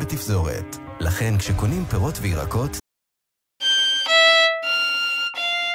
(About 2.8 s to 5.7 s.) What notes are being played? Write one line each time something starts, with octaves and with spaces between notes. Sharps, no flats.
G6
E5
F6
F5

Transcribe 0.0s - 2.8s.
בתפזורת. לכן כשקונים פירות וירקות,